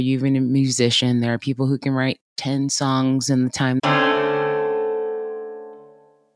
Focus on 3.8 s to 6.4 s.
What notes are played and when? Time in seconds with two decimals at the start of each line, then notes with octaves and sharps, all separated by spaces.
3.83 D3 A3 C4 C#4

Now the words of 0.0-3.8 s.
you even a musician? There are people who can write 10 songs in the time